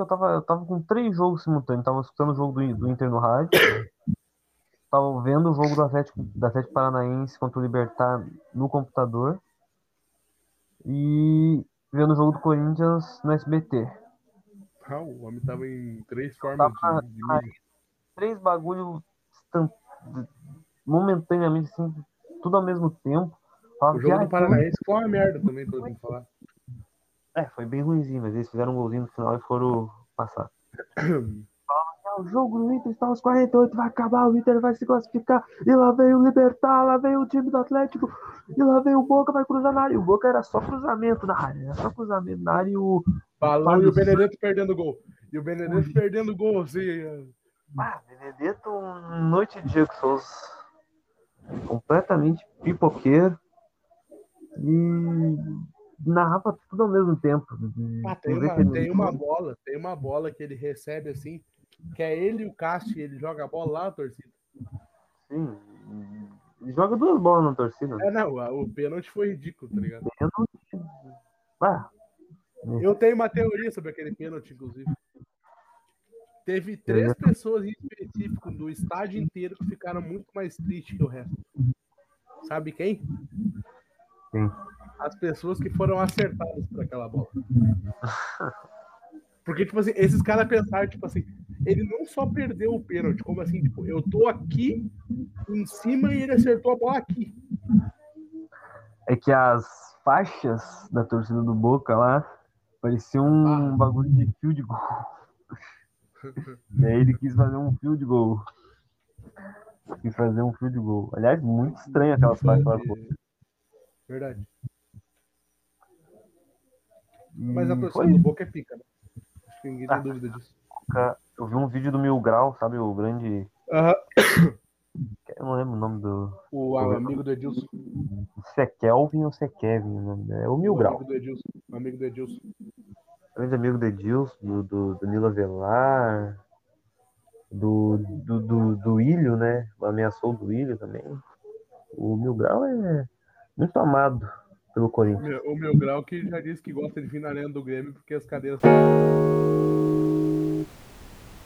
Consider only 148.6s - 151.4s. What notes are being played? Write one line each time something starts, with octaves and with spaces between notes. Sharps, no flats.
D#3 A#3 D#4 F#4 G#4 C#5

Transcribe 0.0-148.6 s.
tava, eu tava com três jogos simultâneos. Tava escutando o jogo do, do Inter no rádio. Tava vendo o jogo do Atlético, do Atlético Paranaense contra o Libertar no computador. E vendo o jogo do Corinthians no SBT. Ah, o homem tava em três formas Tava- de, de mídia. Três bagulho momentaneamente, assim, tudo ao mesmo tempo. Tava O jogo do. Paranaense foi uma merda também, todo mundo falar. É, foi bem ruimzinho, mas eles fizeram um golzinho no final e foram passar. O jogo do Inter está aos 48, vai acabar, o Inter vai se classificar. E lá vem o Libertar, lá vem o time do Atlético. E lá vem o Boca, vai cruzar na área. E o Boca era só cruzamento na área, era só cruzamento na área. E o. Balão e o Benedetto perdendo gol. E o Benedetto perdendo gol, assim. Ah, Benedetto, noite de Diego Souza. Completamente pipoqueiro. E narrava tudo ao mesmo tempo. Ah, tem, uma, tem uma bola, tem uma bola que ele recebe assim, que é ele e o e ele joga a bola lá na torcida. Sim. Joga duas bolas na torcida. É, não, o pênalti foi ridículo, tá ligado? Ah, Eu tenho uma teoria sobre aquele pênalti, inclusive. Teve três pessoas em específico do estádio inteiro que ficaram muito mais tristes que o resto. Sabe quem? Quem? As pessoas que foram acertadas por aquela bola. Porque, tipo assim, esses caras pensaram, tipo assim, ele não só perdeu o pênalti, como assim, tipo, eu tô aqui em cima e ele acertou a bola aqui. é que as faixas da torcida do Boca lá pareciam um bagulho de field goal. E aí ele quis fazer um field goal. e fazer um field goal. Aliás, muito estranho aquela que ela foi. Verdade. Mas a torcida foi do Boca é pica, né? Ninguém tem Ah. dúvida disso. isso. Eu vi um vídeo do Mil Grau, sabe? O grande. Aham. Eu não lembro o nome do. O amigo do Edilson. Se é Kelvin ou se é Kevin. o. É o Mil o Grau. amigo do Edilson. O amigo do Edilson. Grande amigo do Edilson, do, do, do Nilo Avelar, do, do, do, do Ilho, né? Ameaçou do Ilho também. O Mil Grau é muito amado pelo O Corinthians. o meu grau que já disse que gosta de vir na arena do Grêmio porque as cadeiras